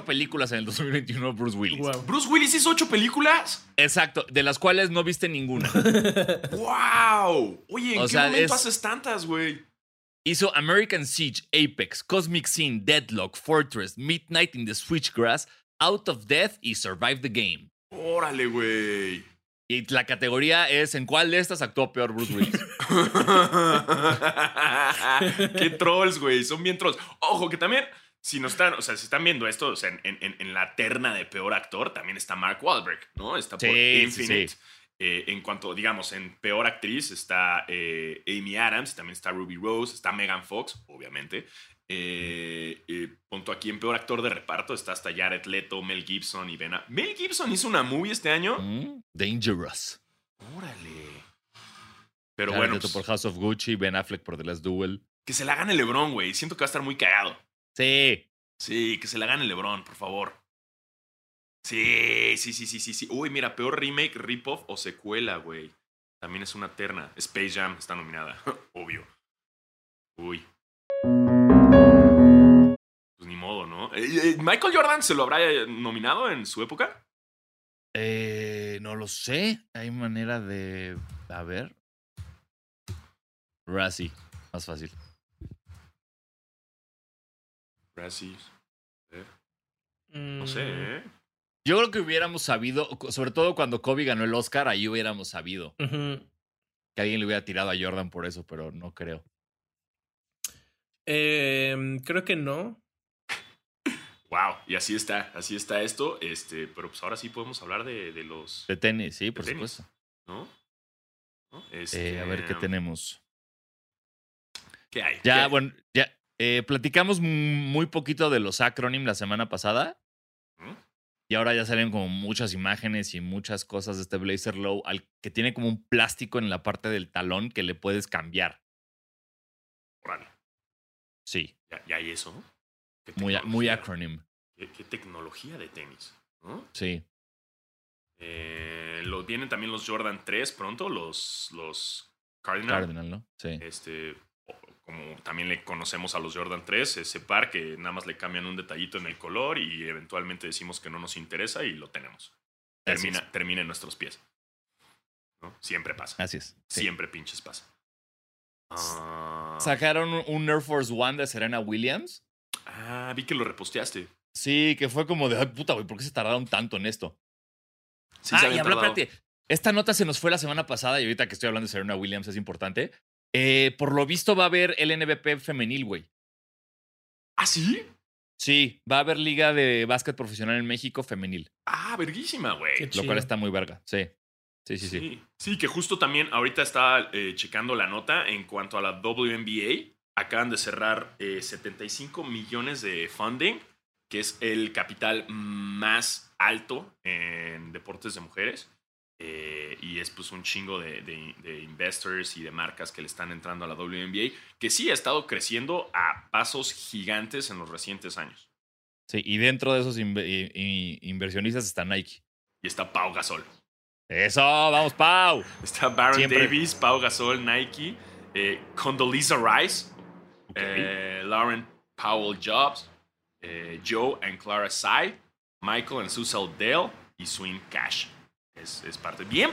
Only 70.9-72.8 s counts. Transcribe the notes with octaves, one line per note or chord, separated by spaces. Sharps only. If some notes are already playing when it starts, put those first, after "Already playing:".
Already playing: C#5
B2
B2
C2
E2 C#5
E2
B2
E2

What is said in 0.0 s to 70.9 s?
películas en el 2021 Bruce Willis. Wow. ¿Bruce Willis hizo ocho películas? Exacto, de las cuales no viste ninguna. ¡Wow! Oye, ¿en O qué sea, momento es- haces tantas, güey? Hizo American Siege, Apex, Cosmic Scene, Deadlock, Fortress, Midnight in the Switchgrass, Out of Death y Survive the Game. Órale, güey. Y la categoría es ¿en cuál de estas actuó peor Bruce Willis? Qué trolls, güey. Son bien trolls. Ojo, que también, si no están, o sea, si están viendo esto, o sea, en, en- en la terna de peor actor, también está Mark Wahlberg, ¿no? Está por Sí, sí, Infinite. sí. Eh, en cuanto, digamos, en peor actriz está eh, Amy Adams, también está Ruby Rose, está Megan Fox, obviamente. Eh, eh, punto aquí en peor actor de reparto está hasta Jared Leto, Mel Gibson y Ben. A- Mel Gibson hizo una movie este año. Mm, Dangerous. Órale. Pero Jared bueno, Leto pues, por House of Gucci, Ben Affleck por The Last Duel. que se la gane LeBron, güey. Siento que va a estar muy cagado. Sí. Sí, que se la gane LeBron, por favor. Sí, sí, sí, sí, sí, sí. Uy, mira, peor remake, rip-off o secuela, güey. También es una terna. Space Jam está nominada, obvio. Uy.